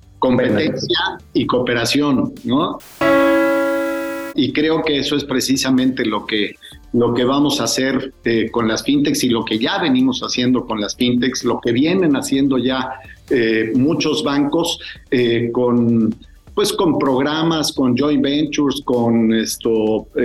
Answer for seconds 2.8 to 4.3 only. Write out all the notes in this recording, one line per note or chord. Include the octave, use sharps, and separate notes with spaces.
C#4 E4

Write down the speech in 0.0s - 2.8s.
competencia y cooperación, ¿no?